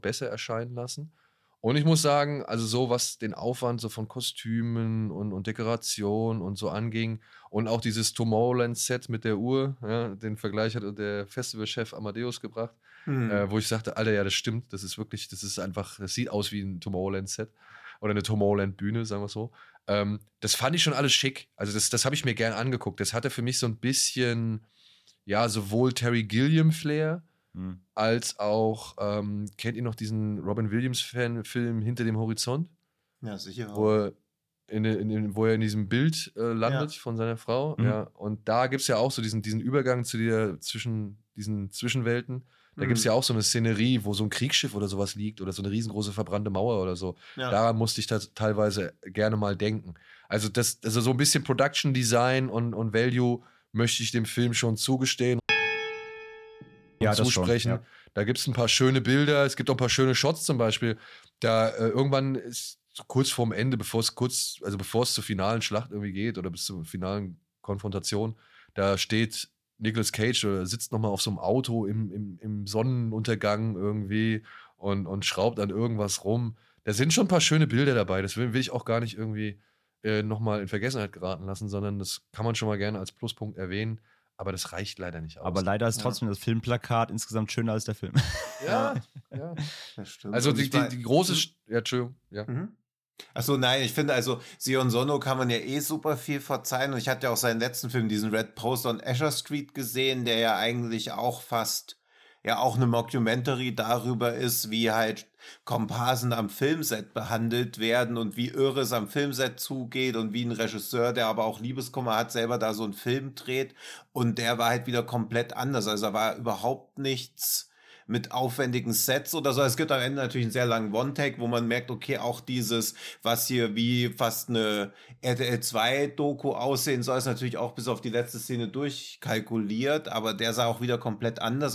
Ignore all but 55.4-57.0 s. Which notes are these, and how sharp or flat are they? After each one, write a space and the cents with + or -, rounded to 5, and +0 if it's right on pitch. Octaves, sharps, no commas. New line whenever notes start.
A4 +0 G#5 +0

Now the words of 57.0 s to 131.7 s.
Ja, und schon, zusprechen. ja. Da gibt es ein paar schöne Bilder, es gibt auch ein paar schöne Shots zum Beispiel. Da äh, irgendwann ist kurz vorm Ende, bevor es kurz, also bevor es zur finalen Schlacht irgendwie geht oder bis zur finalen Konfrontation, da steht Nicolas Cage oder sitzt nochmal auf so einem Auto im, im, im Sonnenuntergang irgendwie und, und schraubt an irgendwas rum. Da sind schon ein paar schöne Bilder dabei. Das will, will ich auch gar nicht irgendwie äh, nochmal in Vergessenheit geraten lassen, sondern das kann man schon mal gerne als Pluspunkt erwähnen. Aber das reicht leider nicht aus. Aber leider ist Ja. trotzdem das Filmplakat insgesamt schöner als der Film. ja, ja. Das stimmt. Also die, die, die große, St- ja, Entschuldigung, ja. Mhm. Achso, nein, ich finde also, Sion Sono kann man ja eh super viel verzeihen. Und ich hatte ja auch seinen letzten Film, diesen Red Post on Asher Street gesehen, der ja eigentlich auch fast, ja auch eine Mockumentary darüber ist, wie halt Komparsen am Filmset behandelt werden und wie irre es am Filmset zugeht und wie ein Regisseur, der aber auch Liebeskummer hat, selber da so einen Film dreht. Und der war halt wieder komplett anders. Also da war überhaupt nichts mit aufwendigen Sets oder so. Es gibt am Ende natürlich einen sehr langen One-Take, wo man merkt, okay, auch dieses, was hier wie fast eine RTL 2 Doku aussehen soll, ist natürlich auch bis auf die letzte Szene durchkalkuliert, aber der sah auch wieder komplett anders